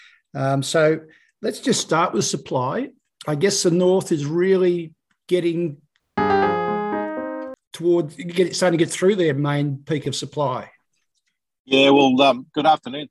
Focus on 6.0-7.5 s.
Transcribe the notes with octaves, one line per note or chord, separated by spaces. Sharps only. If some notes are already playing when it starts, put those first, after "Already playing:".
G2 G#4
G4
F3 G#4
G#3
D#4
C4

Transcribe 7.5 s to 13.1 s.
towards get, starting to get through their main peak of supply. Yeah, well, um, good afternoon.